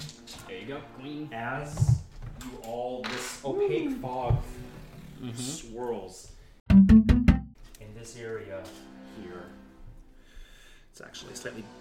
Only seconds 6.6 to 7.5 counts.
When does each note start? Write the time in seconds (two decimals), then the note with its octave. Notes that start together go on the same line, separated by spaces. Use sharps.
6.70 G3
6.89 A3
7.09 B3
7.28 C4